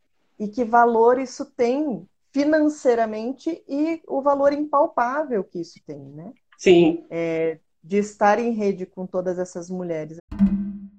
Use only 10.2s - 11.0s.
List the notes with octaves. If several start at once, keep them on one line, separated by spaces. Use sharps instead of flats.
D#4
G3
E4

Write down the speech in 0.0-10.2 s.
E que valor isso tem financeiramente e o valor impalpável que isso tem, né? Sim. É, de estar em rede com todas essas mulheres.